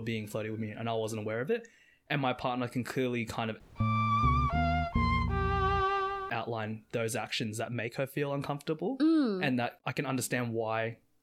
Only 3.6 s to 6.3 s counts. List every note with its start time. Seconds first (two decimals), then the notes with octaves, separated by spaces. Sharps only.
3.80 A2 D6
4.23 C#2 B2
4.52 D#2 A#3 B3 F5
4.95 A#1 E2 A#3 C6
5.31 G4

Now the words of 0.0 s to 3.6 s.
being flirted with me and I wasn't aware of it. And my partner can clearly kind of